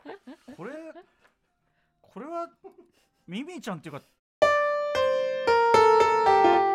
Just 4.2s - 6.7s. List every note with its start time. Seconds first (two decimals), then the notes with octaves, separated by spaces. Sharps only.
4.42 D5
4.95 C5
5.47 A#4
5.74 A4
6.00 A4
6.26 G4
6.44 F4
6.53 G4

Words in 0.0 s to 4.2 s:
これこれはミミィちゃんっていうか